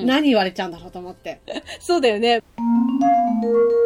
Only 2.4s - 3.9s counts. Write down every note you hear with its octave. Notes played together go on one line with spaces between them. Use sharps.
A#3
C4
C#4
F5
B3
A3
A#4
C#6
A#4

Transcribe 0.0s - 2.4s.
うん。何言われちゃうんだろうと思って。そうだよね。